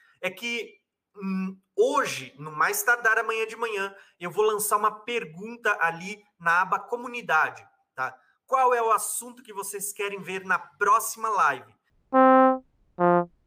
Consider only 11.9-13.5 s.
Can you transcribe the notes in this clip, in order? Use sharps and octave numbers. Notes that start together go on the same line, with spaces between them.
C4
F3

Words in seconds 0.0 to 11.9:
é que hum, hoje, no mais tardar amanhã de manhã, eu vou lançar uma pergunta ali na aba comunidade, tá? Qual é o assunto que vocês querem ver na próxima live?